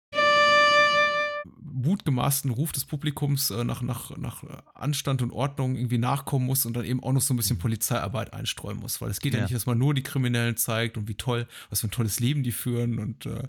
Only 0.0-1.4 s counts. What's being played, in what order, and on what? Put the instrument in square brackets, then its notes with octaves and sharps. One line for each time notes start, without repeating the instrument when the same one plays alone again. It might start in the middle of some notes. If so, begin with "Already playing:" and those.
[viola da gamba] D5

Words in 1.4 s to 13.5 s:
mutgemaßten Ruf des Publikums äh, nach, nach, nach Anstand und Ordnung irgendwie nachkommen muss und dann eben auch noch so ein bisschen Polizeiarbeit einstreuen muss, weil es geht ja, Ja. nicht, dass man nur die Kriminellen zeigt und wie toll, was für ein tolles Leben die führen und äh,